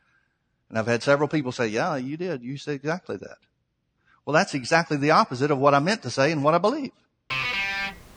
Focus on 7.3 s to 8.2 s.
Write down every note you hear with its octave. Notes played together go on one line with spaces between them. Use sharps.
C3
B3
G3